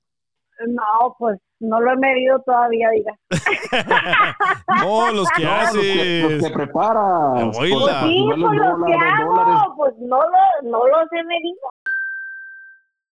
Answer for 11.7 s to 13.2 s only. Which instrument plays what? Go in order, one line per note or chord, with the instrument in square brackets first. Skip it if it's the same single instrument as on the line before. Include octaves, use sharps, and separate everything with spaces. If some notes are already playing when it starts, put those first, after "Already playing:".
[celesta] G6